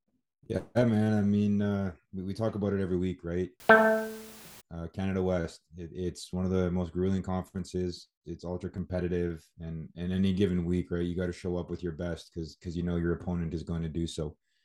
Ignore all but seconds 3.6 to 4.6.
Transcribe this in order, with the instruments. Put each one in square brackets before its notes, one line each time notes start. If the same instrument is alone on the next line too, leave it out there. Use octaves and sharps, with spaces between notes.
[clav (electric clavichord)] A3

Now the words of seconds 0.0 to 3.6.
Yeah, man. I mean, uh, we, we, talk about it every week, right?